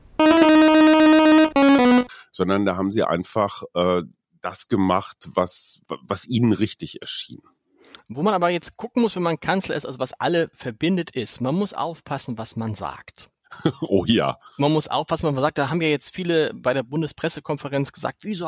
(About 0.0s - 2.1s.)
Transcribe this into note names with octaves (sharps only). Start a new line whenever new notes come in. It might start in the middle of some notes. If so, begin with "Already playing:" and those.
D#4
E4
D#4
C#4
B3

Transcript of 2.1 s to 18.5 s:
sondern da haben sie einfach äh, das gemacht, was, was ihnen richtig erschien. Wo man aber jetzt gucken muss, wenn man Kanzler ist, also was alle verbindet ist, man muss aufpassen, was man sagt. oh ja. Man muss aufpassen, man sagt, da haben ja jetzt viele bei der Bundespressekonferenz gesagt, wieso